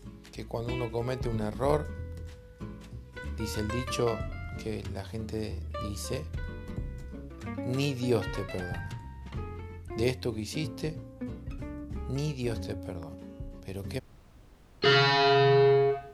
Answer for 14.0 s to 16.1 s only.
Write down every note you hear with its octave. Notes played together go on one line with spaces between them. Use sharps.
G#4 F5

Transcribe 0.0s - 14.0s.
que cuando uno comete un error, dice el dicho que la gente dice, ni Dios te perdona. De esto que hiciste, ni Dios te perdona. Pero qué